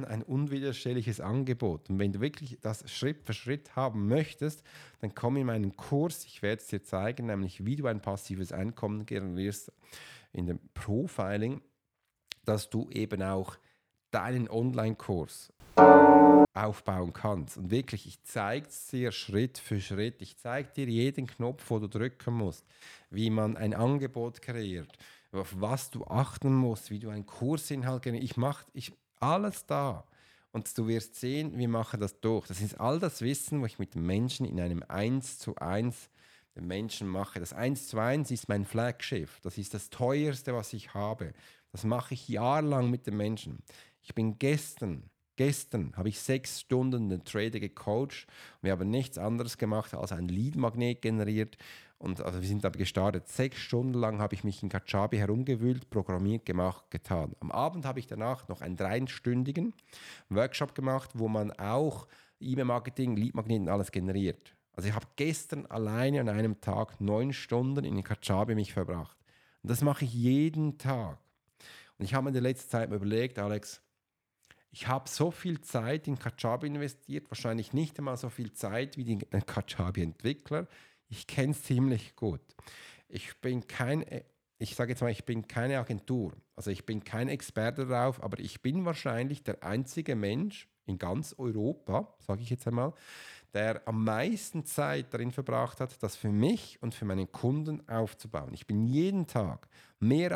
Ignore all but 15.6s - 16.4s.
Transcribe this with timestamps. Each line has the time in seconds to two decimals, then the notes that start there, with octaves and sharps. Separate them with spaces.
15.77 F#2 D3 F#3 D4